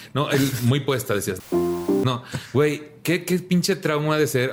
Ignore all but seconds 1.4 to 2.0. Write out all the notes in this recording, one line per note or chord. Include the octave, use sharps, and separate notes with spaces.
F2 F4
C3 G3 D4